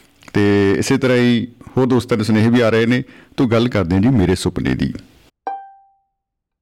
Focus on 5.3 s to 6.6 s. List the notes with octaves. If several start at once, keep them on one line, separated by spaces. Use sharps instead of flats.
G5